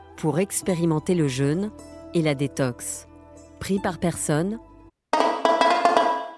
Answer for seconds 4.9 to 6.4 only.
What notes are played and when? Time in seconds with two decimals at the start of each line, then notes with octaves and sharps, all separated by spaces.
5.13 D#4
5.20 E4
5.45 E4
5.61 E4
5.70 F4
5.85 F4
5.97 E4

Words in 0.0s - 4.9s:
pour expérimenter le jeûne et la détox. Prix par personne,